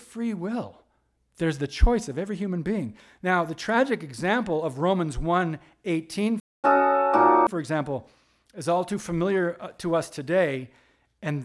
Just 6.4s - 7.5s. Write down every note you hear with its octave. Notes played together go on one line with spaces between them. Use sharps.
C#4 F#4 A4 D#5
A#2 D#4 F#4 D6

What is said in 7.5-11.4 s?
for example is all too familiar uh, to us today and